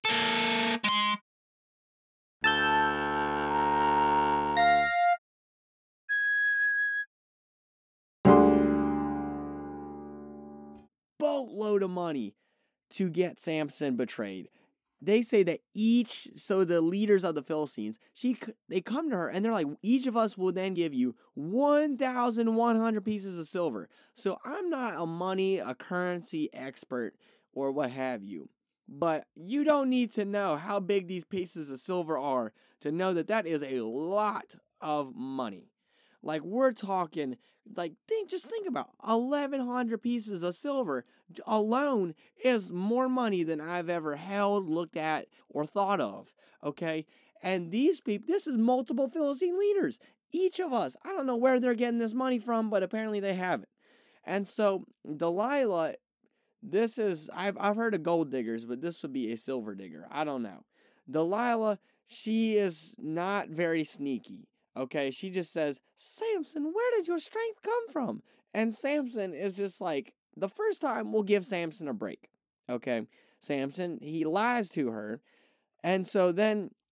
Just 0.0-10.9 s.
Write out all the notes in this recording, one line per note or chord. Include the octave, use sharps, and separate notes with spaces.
A#3 A4
G#3 C6
D2 A5 E6 G6
A#5
F5 A#6
G#6
D2 D3 G3 G#3 D4 C6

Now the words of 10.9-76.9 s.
boatload of money to get Samson betrayed. They say that each, so the leaders of the Philistines, she they come to her and they're like, each of us will then give you 1,100 pieces of silver. So I'm not a money, a currency expert or what have you. But you don't need to know how big these pieces of silver are to know that that is a lot of money. Like we're talking, like think, just think about eleven hundred pieces of silver alone is more money than I've ever held, looked at, or thought of. Okay, and these people, this is multiple Philistine leaders. Each of us, I don't know where they're getting this money from, but apparently they have it. And so Delilah this is I've I've heard of gold diggers, but this would be a silver digger. I don't know. Delilah, she is not very sneaky. Okay, she just says, Samson, where does your strength come from? And Samson is just like, the first time we'll give Samson a break. Okay, Samson, he lies to her. And so then